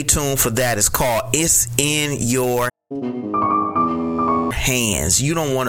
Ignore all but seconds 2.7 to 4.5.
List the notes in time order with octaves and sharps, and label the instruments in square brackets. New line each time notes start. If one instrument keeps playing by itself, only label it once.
[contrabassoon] C#3
B2
B2
G#2
[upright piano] D6
C#6
D6
[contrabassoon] E2 [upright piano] D6
[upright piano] D6
C#6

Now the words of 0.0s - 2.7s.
tuned for that. It's called It's in Your